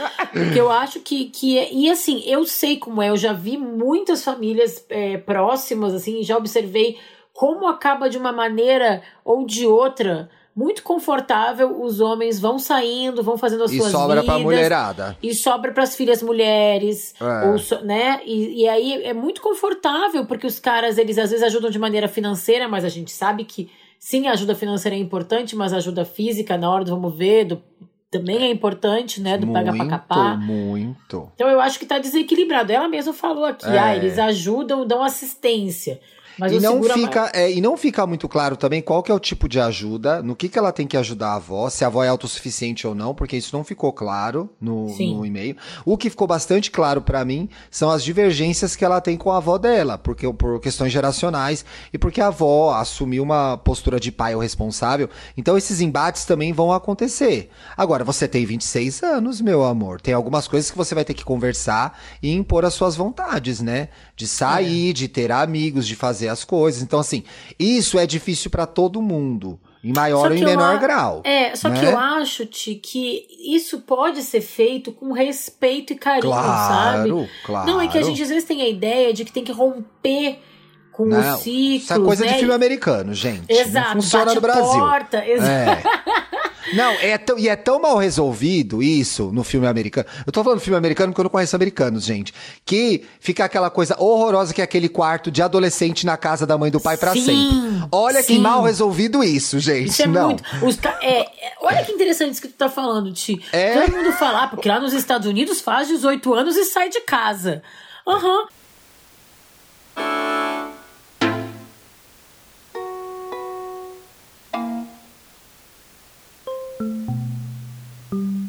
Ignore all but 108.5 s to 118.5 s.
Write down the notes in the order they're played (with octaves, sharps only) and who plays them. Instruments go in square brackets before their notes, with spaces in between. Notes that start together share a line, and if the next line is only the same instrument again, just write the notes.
[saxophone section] A3 C#4 D4 E4 F#4 A4
[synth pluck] A2 A3 C4 E4 F4
[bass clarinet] F#4 [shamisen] A#4
[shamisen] B4
[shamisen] E3 F5 G5 [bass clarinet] A#3
[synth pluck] C5
A3
B2
G3